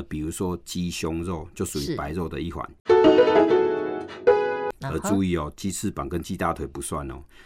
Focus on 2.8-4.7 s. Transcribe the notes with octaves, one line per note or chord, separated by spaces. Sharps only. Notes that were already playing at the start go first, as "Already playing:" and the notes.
F#4 A4
D#4 F#4
B4
A4
E4 G#4
F#4 A4
G#4 B4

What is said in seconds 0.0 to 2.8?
比如说鸡胸肉就属于白肉的一环。